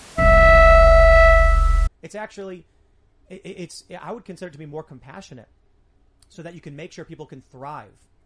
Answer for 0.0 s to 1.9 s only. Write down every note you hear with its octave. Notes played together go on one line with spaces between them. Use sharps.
E1 C2 E5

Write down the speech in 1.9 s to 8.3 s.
It's actually, it, it's, I would consider it to be more compassionate so that you can make sure people can thrive